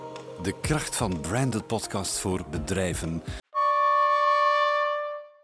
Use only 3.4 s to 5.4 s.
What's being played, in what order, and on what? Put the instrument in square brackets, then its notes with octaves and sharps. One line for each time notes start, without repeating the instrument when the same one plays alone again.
[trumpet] D5 [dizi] C#6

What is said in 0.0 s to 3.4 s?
De kracht van branded podcasts voor bedrijven.